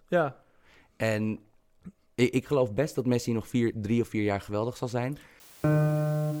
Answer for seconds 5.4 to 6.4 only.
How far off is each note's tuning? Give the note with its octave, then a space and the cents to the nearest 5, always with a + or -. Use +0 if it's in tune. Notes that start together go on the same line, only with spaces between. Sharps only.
D#3 -45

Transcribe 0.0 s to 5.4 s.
Ja, En ik, ik geloof best dat Messi nog vier, drie of vier jaar geweldig zal zijn.